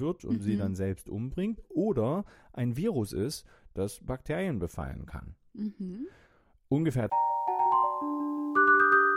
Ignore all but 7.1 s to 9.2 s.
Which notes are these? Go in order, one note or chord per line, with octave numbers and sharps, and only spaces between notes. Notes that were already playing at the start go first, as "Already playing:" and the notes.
D5 G5 A#5
D5
F#4 F#5 A5
G5 A#5
F#4
A5 C6
D5
D4
D4
D4
G4 D6 F#6
D6 F#6
G4
D#6 G6
G4 D#6 G6